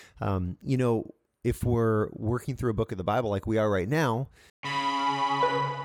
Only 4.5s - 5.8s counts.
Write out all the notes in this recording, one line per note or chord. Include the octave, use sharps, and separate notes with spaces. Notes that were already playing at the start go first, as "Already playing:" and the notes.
C#3 B5
B4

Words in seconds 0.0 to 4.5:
Um, you know, if we're working through a book of the Bible like we are right now,